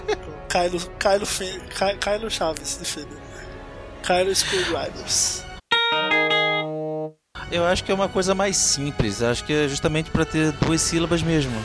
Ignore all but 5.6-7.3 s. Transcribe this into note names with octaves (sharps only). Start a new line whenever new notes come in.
A#4
D#3 D#4
F#3
D#3 G#4
G#4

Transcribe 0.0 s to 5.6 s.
Kylo, Kylo, Fe, Kylo Chaves, defenda. Kylo Screwdrivers.